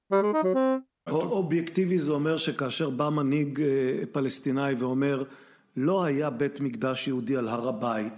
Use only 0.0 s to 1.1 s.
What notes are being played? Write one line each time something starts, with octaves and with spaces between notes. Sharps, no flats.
G3
G#3
D#4
F#3
C4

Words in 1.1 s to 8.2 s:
אובייקטיבי זה אומר שכאשר בא מנהיג אה, פלסטיני ואומר לא היה בית מקדש יהודי על הר הבית.